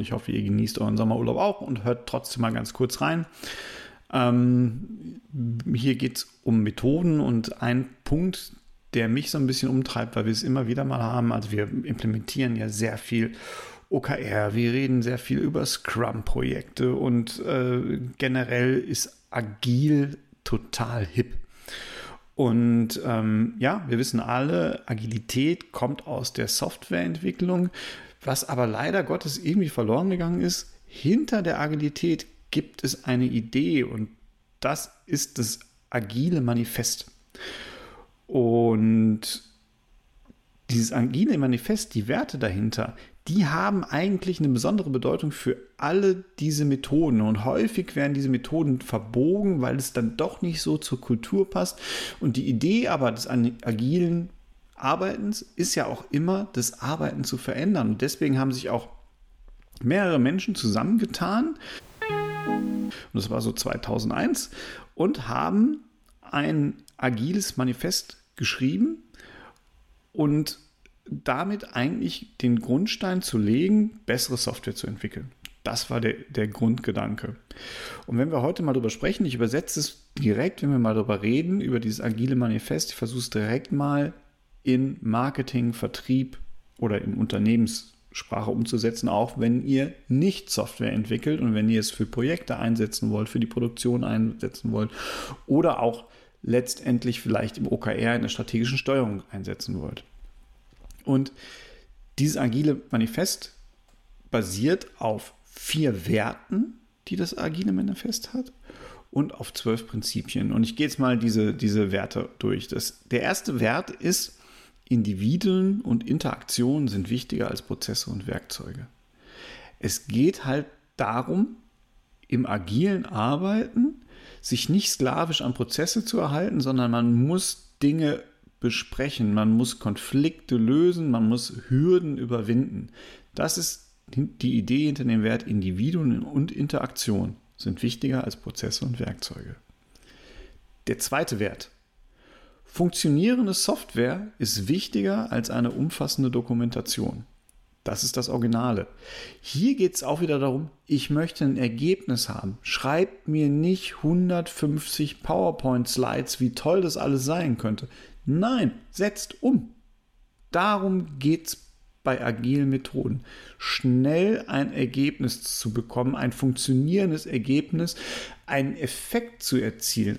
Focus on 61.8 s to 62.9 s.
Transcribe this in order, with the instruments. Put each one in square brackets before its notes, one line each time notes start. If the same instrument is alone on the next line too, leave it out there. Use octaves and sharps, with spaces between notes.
[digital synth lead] A4
[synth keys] D#3 [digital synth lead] G#4
[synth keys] G#3 B3 D#4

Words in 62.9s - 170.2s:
das war so 2001, und haben ein agiles Manifest geschrieben und damit eigentlich den Grundstein zu legen, bessere Software zu entwickeln. Das war der, der Grundgedanke. Und wenn wir heute mal darüber sprechen, ich übersetze es direkt, wenn wir mal darüber reden, über dieses agile Manifest, ich versuche es direkt mal in Marketing, Vertrieb oder in Unternehmenssprache umzusetzen, auch wenn ihr nicht Software entwickelt und wenn ihr es für Projekte einsetzen wollt, für die Produktion einsetzen wollt oder auch letztendlich vielleicht im OKR in der strategischen Steuerung einsetzen wollt. Und dieses agile Manifest basiert auf vier Werten, die das agile Manifest hat und auf zwölf Prinzipien. Und ich gehe jetzt mal diese, diese Werte durch. Das, der erste Wert ist, Individuen und Interaktionen sind wichtiger als Prozesse und Werkzeuge. Es geht halt darum, im agilen Arbeiten sich nicht sklavisch an Prozesse zu erhalten, sondern man muss Dinge besprechen, man muss Konflikte lösen, man muss Hürden überwinden. Das ist die Idee hinter dem Wert Individuen und Interaktion sind wichtiger als Prozesse und Werkzeuge. Der zweite Wert. Funktionierende Software ist wichtiger als eine umfassende Dokumentation. Das ist das Originale. Hier geht es auch wieder darum, ich möchte ein Ergebnis haben. Schreibt mir nicht 150 PowerPoint-Slides, wie toll das alles sein könnte. Nein, setzt um. Darum geht es bei agilen Methoden. Schnell ein Ergebnis zu bekommen, ein funktionierendes Ergebnis, einen Effekt zu erzielen.